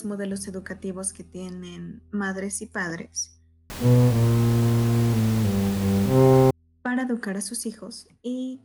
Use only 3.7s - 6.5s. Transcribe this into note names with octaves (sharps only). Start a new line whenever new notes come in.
B2
A#2
A2
G2
G2
C3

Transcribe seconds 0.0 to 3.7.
modelos educativos que tienen madres y padres